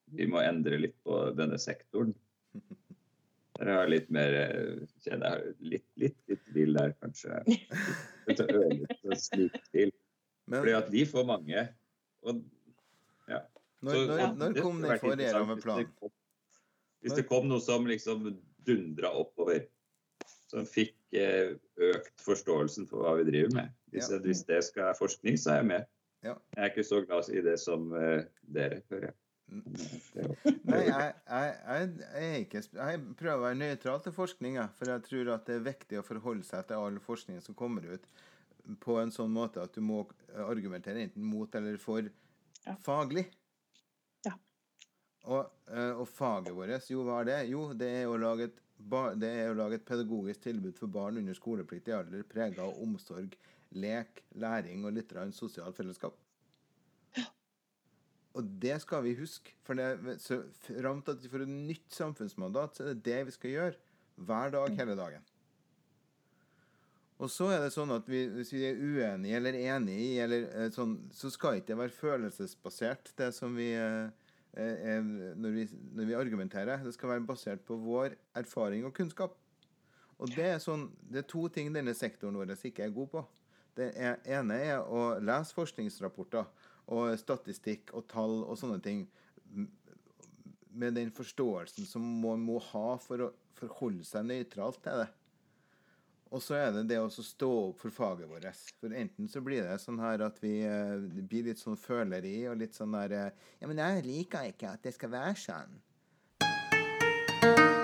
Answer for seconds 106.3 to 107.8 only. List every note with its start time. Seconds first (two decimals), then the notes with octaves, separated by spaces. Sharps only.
106.41 G#5
106.72 A4
107.00 A#4
107.28 A#5
107.42 A#3
107.57 D#4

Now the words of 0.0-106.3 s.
Vi må endre litt på denne sektoren. Der har jeg litt mer eh, kjenner jeg litt, litt, litt tvil der, kanskje. Litt og til. Men Fordi at de får mange. Og ja. når, Så, når, ja, når kom den forrige interessant rammeplanen? Hvis det, kom, hvis det kom noe som liksom dundra oppover, som fikk eh, økt forståelsen for hva vi driver med. Hvis, Ja. hvis det skal være forskning, så er jeg med. Ja. Jeg er ikke så glad i det som eh, dere, hører jeg. Nei, jeg, jeg, jeg, ikke, jeg prøver å være nøytral til forskning, for jeg tror at det er viktig å forholde seg til all forskning som kommer ut, på en sånn måte at du må argumentere enten mot eller for Ja. faglig. Ja. Og, eh, og faget vårt, jo, hva er det? Jo, det er å lage et, det er å lage et pedagogisk tilbud for barn under skolepliktig alder prega av omsorg, lek, læring og litt sosialt fellesskap. Og det skal vi huske. For det, så fram til at vi får et nytt samfunnsmandat, så er det det vi skal gjøre. Hver dag, hele dagen. Og så er det sånn at vi, hvis vi er uenige eller enige i, eller eh, sånn, så skal ikke det være følelsesbasert, det som vi eh, eh, når, vi når vi argumenterer. Det skal være basert på vår erfaring og kunnskap. Og det er, sånn, det er to ting denne sektoren vår ikke er god på. Det ene er å lese forskningsrapporter og statistikk og tall og sånne ting med den forståelsen som man må ha for å forholde seg nøytralt til det. Og så er det det å stå opp for faget vårt. For enten så blir det sånn her at vi eh, blir litt sånn føleri og litt sånn der eh, Ja, men jeg liker ikke at det skal være sånn.